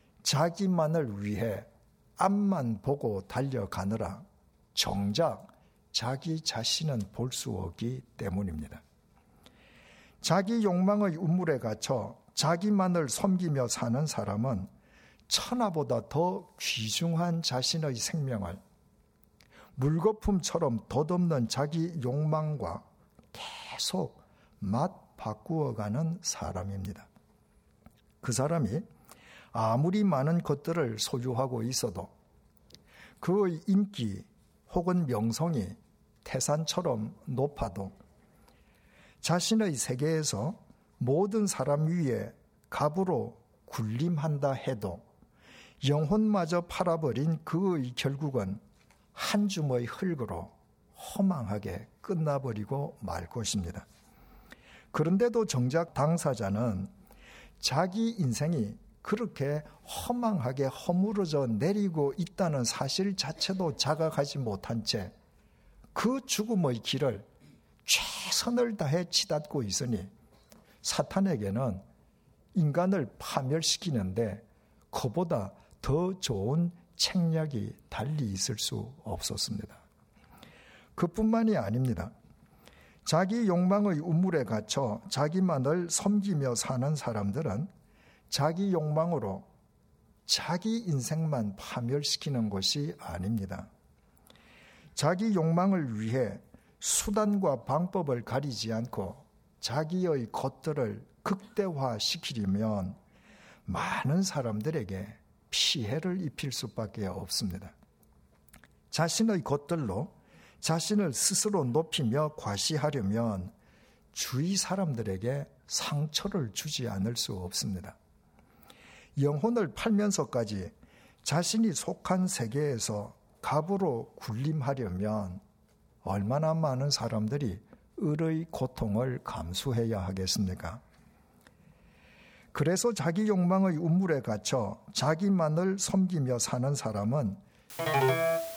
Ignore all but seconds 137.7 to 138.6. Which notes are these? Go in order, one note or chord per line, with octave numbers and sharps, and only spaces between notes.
E3
D#3
C#3
C3
E3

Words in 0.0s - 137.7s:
자기만을 위해 앞만 보고 달려가느라 정작 자기 자신은 볼 수 없기 때문입니다. 자기 욕망의 우물에 갇혀 자기만을 섬기며 사는 사람은 천하보다 더 귀중한 자신의 생명을 물거품처럼 덧없는 자기 욕망과 계속 맛 바꾸어가는 사람입니다. 그 사람이 아무리 많은 것들을 소유하고 있어도 그의 인기 혹은 명성이 태산처럼 높아도 자신의 세계에서 모든 사람 위에 갑으로 군림한다 해도 영혼마저 팔아버린 그의 결국은 한 줌의 흙으로 허망하게 끝나버리고 말 것입니다. 그런데도 정작 당사자는 자기 인생이 그렇게 허망하게 허물어져 내리고 있다는 사실 자체도 자각하지 못한 채 그 죽음의 길을 최선을 다해 치닫고 있으니 사탄에게는 인간을 파멸시키는데 그보다 더 좋은 책략이 달리 있을 수 없었습니다. 그뿐만이 아닙니다. 자기 욕망의 우물에 갇혀 자기만을 섬기며 사는 사람들은 자기 욕망으로 자기 인생만 파멸시키는 것이 아닙니다. 자기 욕망을 위해 수단과 방법을 가리지 않고 자기의 것들을 극대화시키려면 많은 사람들에게 피해를 입힐 수밖에 없습니다. 자신의 것들로 자신을 스스로 높이며 과시하려면 주위 사람들에게 상처를 주지 않을 수 없습니다. 영혼을 팔면서까지 자신이 속한 세계에서 갑으로 군림하려면 얼마나 많은 사람들이 을의 고통을 감수해야 하겠습니까? 그래서 자기 욕망의 우물에 갇혀 자기만을 섬기며 사는 사람은